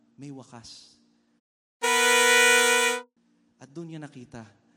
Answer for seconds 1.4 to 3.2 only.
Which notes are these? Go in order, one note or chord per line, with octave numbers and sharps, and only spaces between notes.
B3 A#4 B4